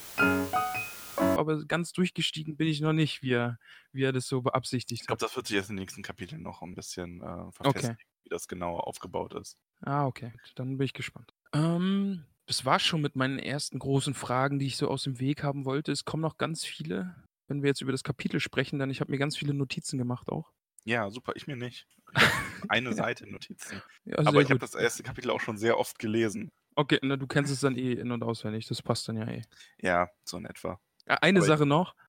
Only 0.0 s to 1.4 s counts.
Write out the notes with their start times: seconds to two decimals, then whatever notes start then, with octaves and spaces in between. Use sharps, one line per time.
0.18 F#2 G#4 F6 D#7
0.53 F#5 D#6
0.75 D#7
1.18 F#2 E4 C#5